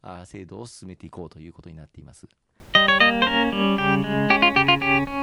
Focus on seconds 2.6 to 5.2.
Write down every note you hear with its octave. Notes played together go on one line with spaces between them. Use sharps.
G3 D#5
C#5
A#3 D#5
C5
C#4 A#4
G3
C#3 G4
G#3
C#4 G4
F4
C#3 G4
F4
C#4 G4
C#4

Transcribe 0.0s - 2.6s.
制度を進めていこうということになっています。